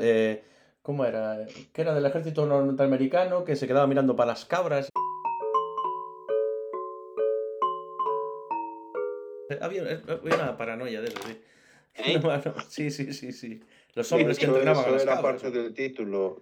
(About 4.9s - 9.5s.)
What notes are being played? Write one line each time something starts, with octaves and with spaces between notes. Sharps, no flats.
F#4 B5
A#5
A4 C#5
C6
C6
F#4 B5
A4 C#5
F#4
A4 C#5
F#4 C6
C6
A4 C#5 B5
E4 A#5
G#4 B4